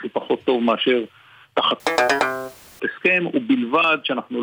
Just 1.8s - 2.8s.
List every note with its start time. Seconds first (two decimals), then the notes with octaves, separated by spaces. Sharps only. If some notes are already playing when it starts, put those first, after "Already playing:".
1.87 E3
1.98 B2
2.09 C#3
2.21 C3